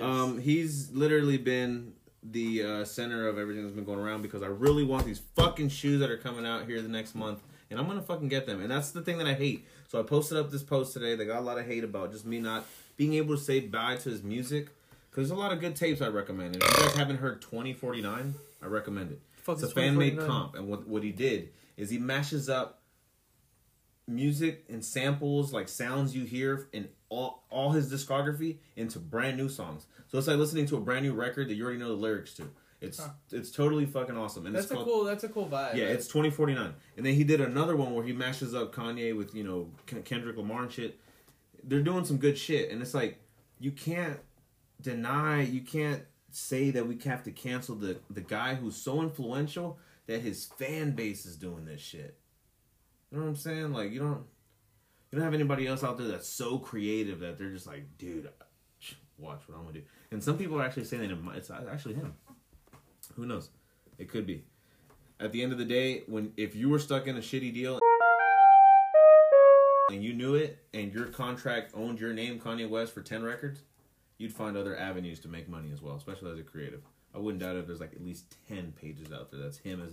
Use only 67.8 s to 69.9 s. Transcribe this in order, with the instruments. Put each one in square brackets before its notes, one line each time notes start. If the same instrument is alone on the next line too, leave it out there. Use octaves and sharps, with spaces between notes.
[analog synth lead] A#4
F5
G5
G5
D#5
C#5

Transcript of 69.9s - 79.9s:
and you knew it, and your contract owned your name, Kanye West, for ten records, you'd find other avenues to make money as well, especially as a creative. I wouldn't doubt if there's like at least ten pages out there that's him as